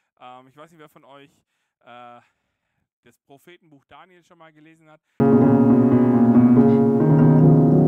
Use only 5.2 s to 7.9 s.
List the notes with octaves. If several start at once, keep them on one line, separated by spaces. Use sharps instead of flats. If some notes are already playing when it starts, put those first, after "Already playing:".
Already playing: A#2 C#3
B2
A#2 C#3
B2
B2
A#2
B2
A#2 C#3
D#3
C#3
B2 D#3
D#3
C#3 F3
D#3 F#3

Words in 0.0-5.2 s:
ähm, ich weiß nicht, wer von euch äh, das Prophetenbuch Daniel schon mal gelesen hat.